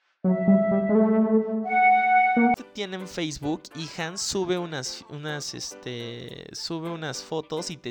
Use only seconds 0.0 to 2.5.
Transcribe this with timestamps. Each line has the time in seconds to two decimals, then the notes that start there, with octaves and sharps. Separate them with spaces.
0.24 F#3 E5
0.48 G3
0.71 G3
0.89 G#3
0.95 A3
1.65 F#5
2.37 A#3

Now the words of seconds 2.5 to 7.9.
te tiene en Facebook y Hans sube unas, unas, este, sube unas fotos y te